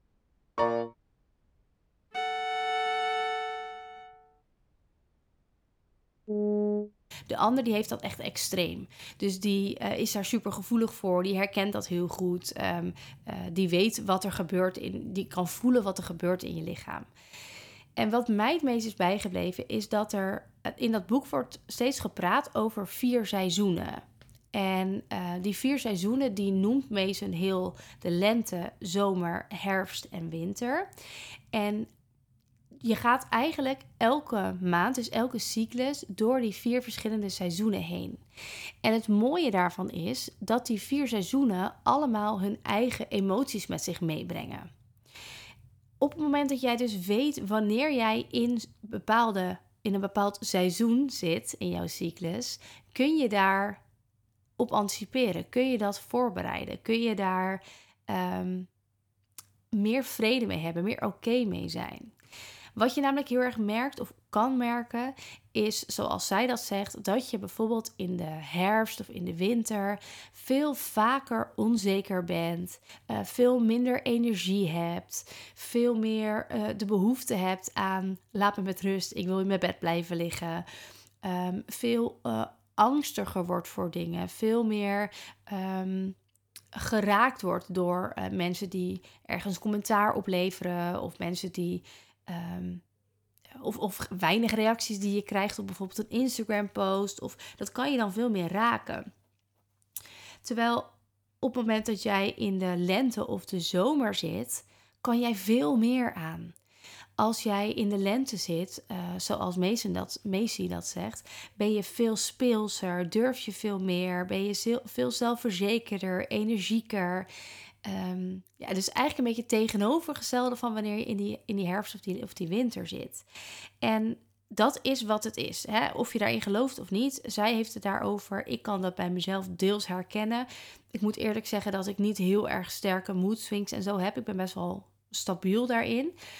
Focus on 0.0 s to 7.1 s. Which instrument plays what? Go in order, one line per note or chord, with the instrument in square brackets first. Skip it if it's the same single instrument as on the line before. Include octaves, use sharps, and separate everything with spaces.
[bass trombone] A#2 [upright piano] D5 A#5 C#6
[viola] A4 F#5
[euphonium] G#3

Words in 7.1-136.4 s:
De ander die heeft dat echt extreem. Dus die uh, is daar super gevoelig voor. Die herkent dat heel goed. Um, uh, die weet wat er gebeurt. In, die kan voelen wat er gebeurt in je lichaam. En wat mij het meest is bijgebleven is dat er in dat boek wordt steeds gepraat over vier seizoenen. En uh, die vier seizoenen, die noemt Mason heel de lente, zomer, herfst en winter. En je gaat eigenlijk elke maand, dus elke cyclus, door die vier verschillende seizoenen heen. En het mooie daarvan is dat die vier seizoenen allemaal hun eigen emoties met zich meebrengen. Op het moment dat jij dus weet wanneer jij in, bepaalde, in een bepaald seizoen zit in jouw cyclus, kun je daar op anticiperen? Kun je dat voorbereiden? Kun je daar um, meer vrede mee hebben, meer oké mee zijn? Wat je namelijk heel erg merkt of kan merken, is zoals zij dat zegt, dat je bijvoorbeeld in de herfst of in de winter veel vaker onzeker bent, uh, veel minder energie hebt, veel meer uh, de behoefte hebt aan laat me met rust, ik wil in mijn bed blijven liggen. Um, veel uh, angstiger wordt voor dingen, veel meer um, geraakt wordt door uh, mensen die ergens commentaar opleveren of mensen die. Um, of, of weinig reacties die je krijgt op bijvoorbeeld een Instagram-post. Of dat kan je dan veel meer raken. Terwijl op het moment dat jij in de lente of de zomer zit, kan jij veel meer aan als jij in de lente zit, uh, zoals Mason dat, Macy dat zegt, ben je veel speelser, durf je veel meer, ben je veel zelfverzekerder, energieker. Um, ja, dus eigenlijk een beetje tegenovergestelde van wanneer je in die, in die herfst of die, of die winter zit. En dat is wat het is. Hè? Of je daarin gelooft of niet. Zij heeft het daarover. Ik kan dat bij mezelf deels herkennen. Ik moet eerlijk zeggen dat ik niet heel erg sterke mood swings en zo heb. Ik ben best wel stabiel daarin.